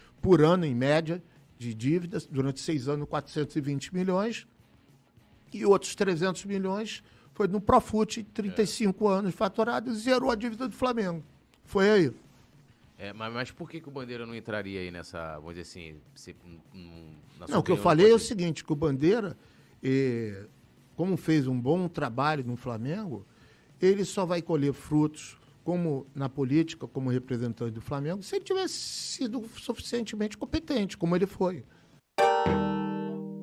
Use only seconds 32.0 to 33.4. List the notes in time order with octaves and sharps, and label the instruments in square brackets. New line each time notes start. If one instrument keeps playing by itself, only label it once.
[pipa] A3 D5 G5 [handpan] G4 A#4
[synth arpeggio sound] E2 [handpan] D#3 G3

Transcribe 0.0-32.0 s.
por ano, em média, de dívidas, durante seis anos, 420 milhões, e outros 300 milhões foi no Profut, 35 é. anos faturado, e zerou a dívida do Flamengo. Foi aí. É, mas, mas por que, que o Bandeira não entraria aí nessa, vamos dizer assim, se, Não, o que eu falei é o seguinte, que o Bandeira, eh, como fez um bom trabalho no Flamengo, ele só vai colher frutos como na política, como representante do Flamengo, se ele tivesse sido suficientemente competente, como ele foi